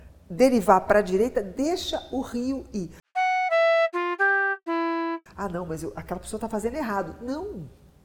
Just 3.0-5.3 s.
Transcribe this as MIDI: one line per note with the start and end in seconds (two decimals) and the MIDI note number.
3.15 3.48 78
3.50 3.85 76
3.93 4.13 65
4.19 4.52 67
4.66 5.15 64